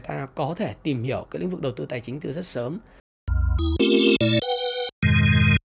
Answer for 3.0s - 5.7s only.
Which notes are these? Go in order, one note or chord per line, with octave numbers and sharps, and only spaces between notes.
B1 F2
D#2 E4
A3 C4 C#4 F4 G4 A#4
A#2 A3 E4 D5
B4 F#5 G5
F2 G#2 B2 D#3 G#3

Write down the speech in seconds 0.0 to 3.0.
ta có thể tìm hiểu cái lĩnh vực đầu tư tài chính từ rất sớm.